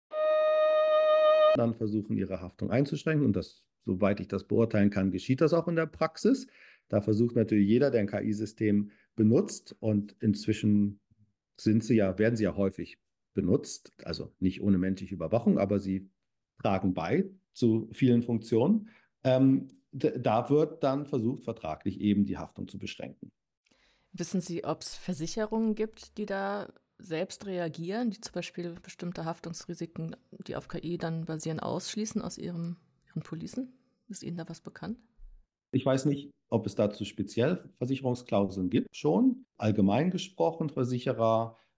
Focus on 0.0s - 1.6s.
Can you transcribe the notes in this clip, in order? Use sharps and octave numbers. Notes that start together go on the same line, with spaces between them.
D#5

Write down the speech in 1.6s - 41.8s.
dann versuchen, ihre Haftung einzuschränken und das soweit ich das beurteilen kann, geschieht das auch in der Praxis. Da versucht natürlich jeder, der ein KI-System benutzt und inzwischen sind sie ja, werden sie ja häufig benutzt, also nicht ohne menschliche Überwachung, aber sie tragen bei zu vielen Funktionen. Ähm, da wird dann versucht, vertraglich eben die Haftung zu beschränken. Wissen Sie, ob es Versicherungen gibt, die da selbst reagieren, die zum Beispiel bestimmte Haftungsrisiken, die auf KI dann basieren, ausschließen aus ihrem, ihren Policen? Ist Ihnen da was bekannt? Ich weiß nicht, ob es dazu speziell Versicherungsklauseln gibt. Schon allgemein gesprochen, Versicherer